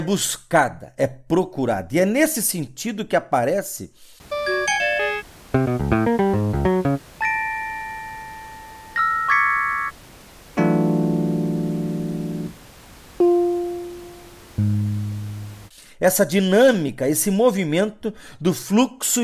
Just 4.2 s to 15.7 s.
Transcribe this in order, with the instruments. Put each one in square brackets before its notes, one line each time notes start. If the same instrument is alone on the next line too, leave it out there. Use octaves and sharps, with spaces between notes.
[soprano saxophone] D5
[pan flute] F#4 [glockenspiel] G#6
[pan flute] G5 [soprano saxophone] G#5 [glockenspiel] G#6 C#7 G7
[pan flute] D5 [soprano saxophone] F5 [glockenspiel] E7
[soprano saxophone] G#4
[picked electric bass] C3
B2
C#2
A2
A#3
G3
G#2
C#2
F#3
C#3
[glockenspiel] A5 A6 A#6 D7
E6 F6 A#6
C#6 D6 G#6 A6 B6 C#7
[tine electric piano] E3 F#3 A3 D4 F4 F#4
[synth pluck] F4
G#2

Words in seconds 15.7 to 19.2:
essa dinâmica, esse movimento do fluxo